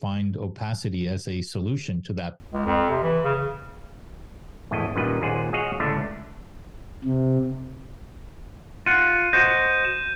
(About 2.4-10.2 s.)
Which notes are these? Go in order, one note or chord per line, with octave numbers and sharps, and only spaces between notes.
C#2
F2
C3
E3
C#3
G#1 E2 A2 E4 D#5
F#2 A#2 D#3 G3 B4 D#5
D#2 A#2 G#4 C5 F#5
F#4 G#4 C#5 D#5 F5 F#5
C#2 A2 D3 A3 D4
C3
F4 F#5 D#7
F#4 C5 D#5 G6
E7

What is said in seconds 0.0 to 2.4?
find opacity as a solution to that